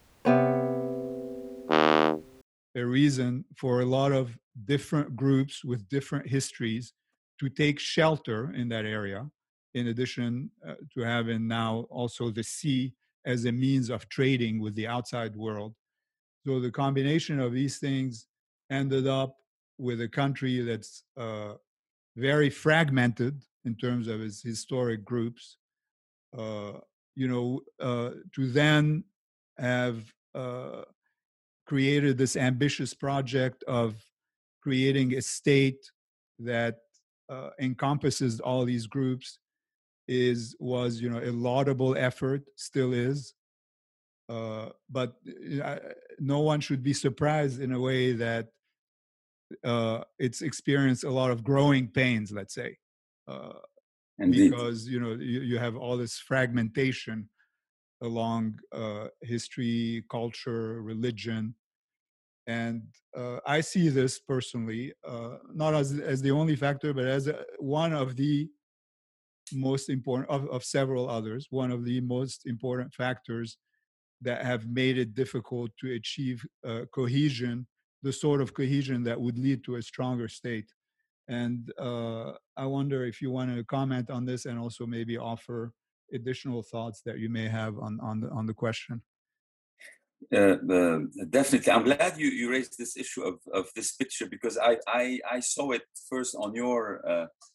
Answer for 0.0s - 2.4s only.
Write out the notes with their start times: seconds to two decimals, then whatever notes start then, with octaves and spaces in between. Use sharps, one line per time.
0.25 C3 B3 C#5
1.70 D#2